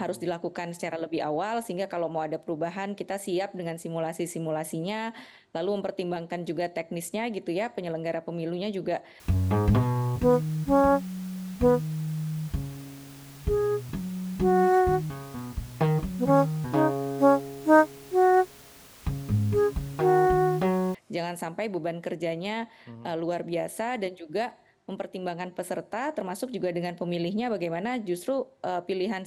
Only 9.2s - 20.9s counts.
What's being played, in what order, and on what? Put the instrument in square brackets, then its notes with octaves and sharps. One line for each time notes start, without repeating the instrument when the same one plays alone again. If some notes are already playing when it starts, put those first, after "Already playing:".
[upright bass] F#2
G#2
G#2
B2
[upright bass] D#3 [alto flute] B3
[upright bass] F#3 [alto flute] C#4
[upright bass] F#3
[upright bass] D#3 [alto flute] B3
[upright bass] C#3
[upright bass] B2 [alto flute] G#4
[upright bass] F#3
[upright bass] F#3 [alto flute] F#4
[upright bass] D#3
C#3
B2
B2
D#3
F#3
[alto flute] B3
[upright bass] D#3 [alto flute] C#4
[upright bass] B2
[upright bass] C#3 [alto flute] D#4
[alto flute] C#4
D#4
F#4
[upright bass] C#3
G#2
[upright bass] C#3 [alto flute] G#4
[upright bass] C#3
[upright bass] D#3 [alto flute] F#4
[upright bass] D#3
F#3